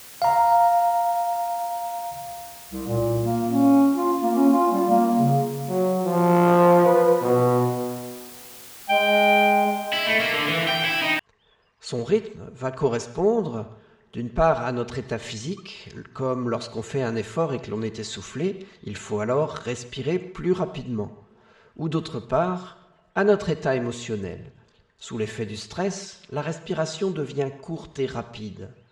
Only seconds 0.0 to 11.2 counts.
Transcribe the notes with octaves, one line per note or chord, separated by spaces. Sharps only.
F5 A#5
C2
A#2
A#3
C#4
F4
A#3
C#4
F4
G3
A#3
C#3
F#3
F3
B4
B2
G#3 G5
E4
A3
A#3
D3
E3
G5
E4
D#4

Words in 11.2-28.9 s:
Son rythme va correspondre d'une part à notre état physique, comme lorsqu'on fait un effort et que l'on est essoufflé, il faut alors respirer plus rapidement, ou d'autre part à notre état émotionnel. Sous l'effet du stress, la respiration devient courte et rapide.